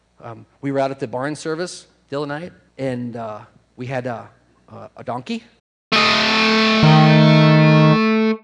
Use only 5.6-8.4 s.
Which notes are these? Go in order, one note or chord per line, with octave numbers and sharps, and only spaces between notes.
A3 D#5
D#3